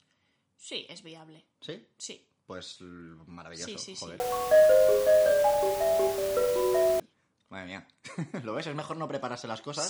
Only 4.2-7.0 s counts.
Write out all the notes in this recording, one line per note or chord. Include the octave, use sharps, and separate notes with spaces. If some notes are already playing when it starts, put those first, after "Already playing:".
Already playing: B4 F#5
C#6
D#5
C5
G#4
D#5
D5
G#5
G4
E5
G4
D5
B4
F#4
E5